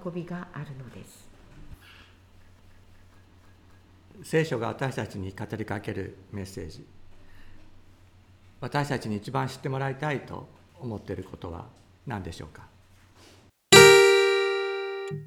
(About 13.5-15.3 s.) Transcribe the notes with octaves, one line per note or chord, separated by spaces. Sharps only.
G4 A#4